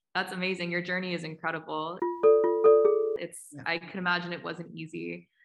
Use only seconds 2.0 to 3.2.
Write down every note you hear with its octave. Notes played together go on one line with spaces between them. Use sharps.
F4
A4 D5
F4
A4 D5
G#4